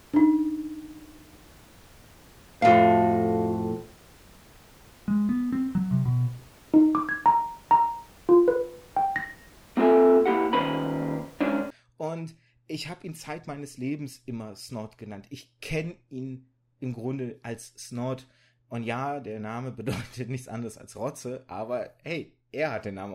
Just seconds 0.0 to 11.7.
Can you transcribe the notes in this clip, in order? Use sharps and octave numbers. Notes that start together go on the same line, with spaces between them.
D4 D#4
F2 A2 F#4 F5
G#3
B3
C4
F#3
C3
B2
D#4
D6
G#6
A#5
A#5
F4
B4
G5
A#6
A#3 C4 F4 A4 E5 G#5
A#3 E4 G4 F#5
D#3 A#3 C#4 B4 C5 B5
G#2 C#4 D4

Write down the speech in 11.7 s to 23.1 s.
Und ich habe ihn Zeit meines Lebens immer Snort genannt. Ich kenne ihn im Grunde als Snort Und ja, der Name bedeutet nichts anderes als Rotze, aber hey, er hat den Namen